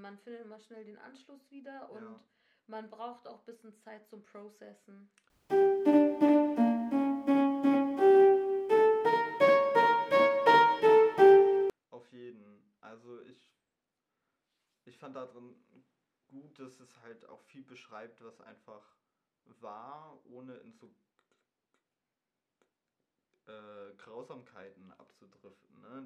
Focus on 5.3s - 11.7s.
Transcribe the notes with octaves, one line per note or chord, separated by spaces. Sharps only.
G4
D4
D4
A#3
C#4
C#4
C#4
G4
A4
A#4
C#5
A#4
C#5
A#4
A4
G4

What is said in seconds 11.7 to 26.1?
Auf jeden. Also ich, ich fand darin gut, dass es halt auch viel beschreibt, was einfach war, ohne in so äh, Grausamkeiten abzudriften. Ne?